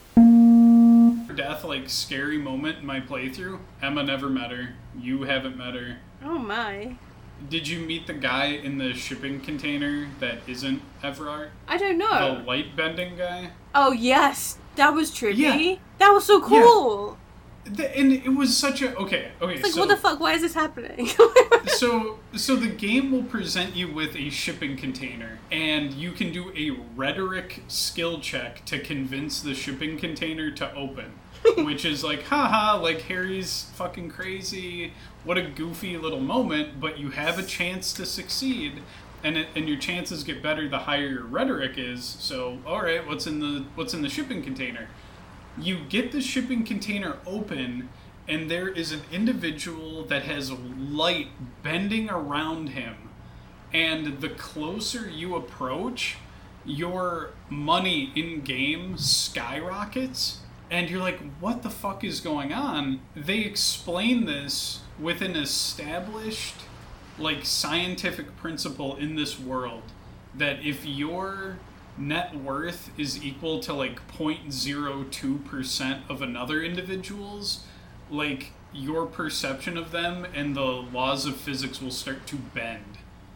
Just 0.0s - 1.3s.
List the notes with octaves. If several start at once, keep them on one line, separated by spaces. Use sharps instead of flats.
A#3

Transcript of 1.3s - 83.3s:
death, like scary moment in my playthrough. Emma never met her. You haven't met her. Oh my! Did you meet the guy in the shipping container that isn't Evrart? I don't know. The light bending guy? Oh yes, that was trippy. Yeah. That was so cool. The, and it was such a okay. Okay, It's like so what the fuck? Why is this happening? so so the game will present you with a shipping container, and you can do a rhetoric skill check to convince the shipping container to open. Which is like, haha, like Harry's fucking crazy. What a goofy little moment, but you have a chance to succeed. And, it, and your chances get better the higher your rhetoric is. So, all right, what's in the what's in the shipping container? you get the shipping container open and there is an individual that has light bending around him and the closer you approach your money in game skyrockets and you're like what the fuck is going on? They explain this with an established like scientific principle in this world that if your net worth is equal to like 0.02% of another individual's like your perception of them and the laws of physics will start to bend.